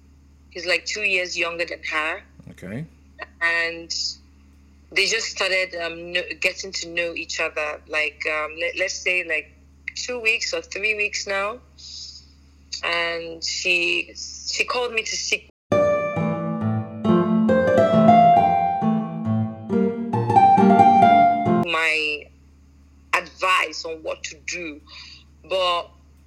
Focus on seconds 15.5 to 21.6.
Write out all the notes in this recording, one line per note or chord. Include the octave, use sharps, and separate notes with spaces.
E2 D5
E3 A3
A2
F3 A3
F2 C5
D5
E5
C3 E3 A3
F5
F2 G5
E3 A3
A2
G3 A#3
A#2 A5
A5
G5
G3 A#3 A5
F5
G5
D2 F5
C3 F3 A3